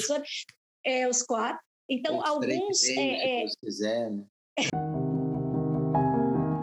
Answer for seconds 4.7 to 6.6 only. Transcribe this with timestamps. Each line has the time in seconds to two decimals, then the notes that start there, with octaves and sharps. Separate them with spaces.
4.72 D#3 F#5
4.94 C3
5.13 D#3
5.34 C3
5.54 D#3
5.74 C3
5.94 C3 G#5
6.14 A#3
6.35 D#3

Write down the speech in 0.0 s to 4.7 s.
os dois É, os quatro. Então, os alguns. É, é... Quiser, né?